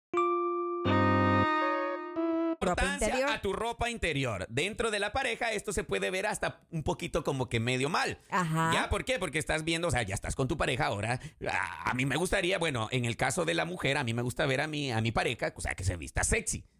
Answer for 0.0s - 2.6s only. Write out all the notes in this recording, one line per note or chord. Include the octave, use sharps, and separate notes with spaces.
F4 D6
G2 C4 D#4
C#5
E4